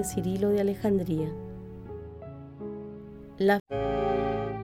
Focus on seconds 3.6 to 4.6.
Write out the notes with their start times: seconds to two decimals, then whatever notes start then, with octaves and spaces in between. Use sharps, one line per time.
3.71 A1 C#3 G4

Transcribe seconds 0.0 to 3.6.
Cirilo de Alejandría. La